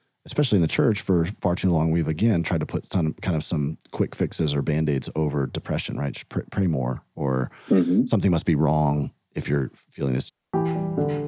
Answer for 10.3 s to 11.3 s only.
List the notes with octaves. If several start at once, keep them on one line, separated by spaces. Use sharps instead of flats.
E3 G4
G3
D3